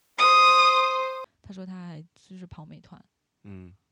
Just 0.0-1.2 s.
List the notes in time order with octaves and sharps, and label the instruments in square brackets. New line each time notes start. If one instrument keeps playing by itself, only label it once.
[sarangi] C5 [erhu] D#6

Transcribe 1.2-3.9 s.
他说他还就是跑美团，嗯